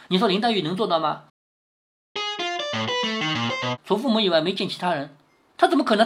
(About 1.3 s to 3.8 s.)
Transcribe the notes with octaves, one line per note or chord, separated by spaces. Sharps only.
G#4
F4
D5
A2
B4
A3
D#3
A#2
C5
B2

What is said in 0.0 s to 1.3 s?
你说林黛玉能做到吗？